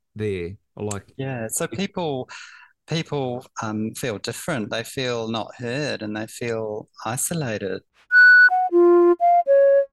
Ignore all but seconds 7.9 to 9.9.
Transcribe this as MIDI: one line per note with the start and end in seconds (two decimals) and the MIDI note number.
8.12 8.47 90
8.50 8.67 78
8.72 9.12 65
9.20 9.40 77
9.47 9.79 73